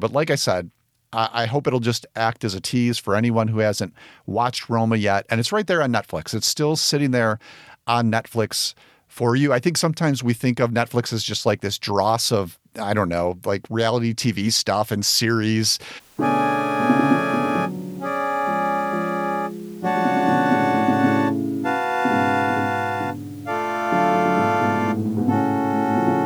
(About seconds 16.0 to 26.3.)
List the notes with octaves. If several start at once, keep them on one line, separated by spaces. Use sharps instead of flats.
B2 D3 A3 C#4 G#4 D5 G#5
B2
C#3
D3
C#3 F3
B2 D3
B2 D3
D3 F#3
C#4 G#4 D5
F3 G#3
F3 G#3
F#3 A3 D4 F#4 C#5 F#5 A5
F3 G#3
C#3 F3
C#3 F3
B2 D3
A2 C#3
A2
A2 C#3
A2 C#3
F#4 B4 F5 A5
C#3
G#2 B2
C#3
G#2 B2
B2 D3
A3 F4 A4 D5 F5
D3 F#3
D3 F#3
D3 F#3
G#2 B2
G#2 B2
B2
A2
A2
A2
G#2 B2
A2 C#3 C#4 F#4 A4
A2
A2
C#3 F3
C#3 F3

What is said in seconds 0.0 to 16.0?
But like I said, I hope it'll just act as a tease for anyone who hasn't watched Roma yet. And it's right there on Netflix. It's still sitting there on Netflix for you. I think sometimes we think of Netflix as just like this dross of I don't know, like reality TV stuff and series.